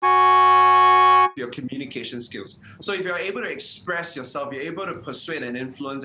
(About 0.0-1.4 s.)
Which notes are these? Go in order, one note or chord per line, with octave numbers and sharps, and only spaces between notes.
F#4 G#5 C#6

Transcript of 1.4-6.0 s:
your communication skills. So if you're able to express yourself, you're able to persuade and influence,